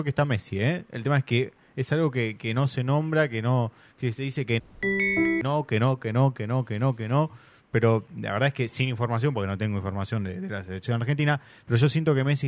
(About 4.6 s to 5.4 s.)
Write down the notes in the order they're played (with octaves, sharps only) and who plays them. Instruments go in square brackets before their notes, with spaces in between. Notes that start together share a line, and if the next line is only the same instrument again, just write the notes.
[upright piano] G3 [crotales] B6
[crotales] C#7
[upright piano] E4
[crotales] B6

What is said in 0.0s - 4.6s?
que está Messi, ¿eh? El tema es que es algo que, que no se nombra, que no, que se dice que